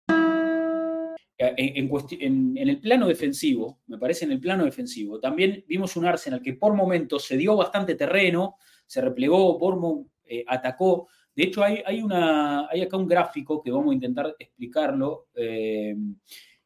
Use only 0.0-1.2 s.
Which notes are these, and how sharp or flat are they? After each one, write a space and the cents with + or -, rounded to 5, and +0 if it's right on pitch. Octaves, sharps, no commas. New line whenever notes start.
E4 -25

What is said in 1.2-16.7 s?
en, el plano defensivo, me parece en el plano defensivo, también vimos un Arsenal que por momentos se dio bastante terreno, se replegó, eh, atacó. De hecho, hay, hay, una, hay acá un gráfico que vamos a intentar explicarlo, que